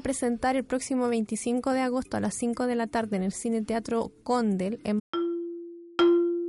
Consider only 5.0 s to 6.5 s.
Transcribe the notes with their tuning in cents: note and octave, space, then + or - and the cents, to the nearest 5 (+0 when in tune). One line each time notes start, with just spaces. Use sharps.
F4 -35
F4 -20